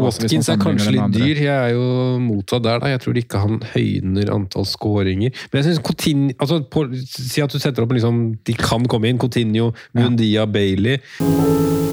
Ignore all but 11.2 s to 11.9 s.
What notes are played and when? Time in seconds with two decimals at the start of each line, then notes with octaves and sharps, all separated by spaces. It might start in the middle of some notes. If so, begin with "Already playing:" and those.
Already playing: G#1 F#2 E3 C4 G#4 C5
11.38 A4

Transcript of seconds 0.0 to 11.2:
også, Watkins er kanskje litt dyr. Jeg er jo motsatt der, da. Jeg tror ikke han høyner antall skåringer. Men jeg synes Coutinho altså, på, Si at du setter opp liksom De kan komme inn. Coutinho, Mundia, Bailey.